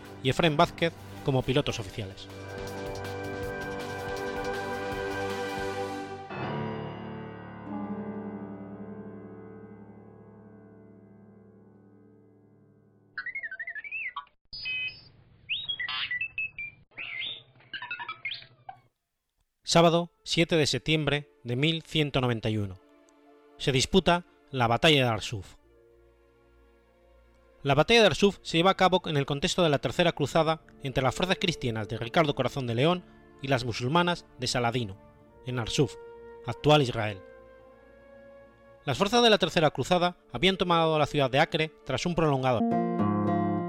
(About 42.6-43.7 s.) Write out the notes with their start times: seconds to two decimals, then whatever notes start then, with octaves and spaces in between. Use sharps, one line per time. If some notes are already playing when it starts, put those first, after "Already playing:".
Already playing: A#3
42.71 F3
42.99 G#2
43.27 F3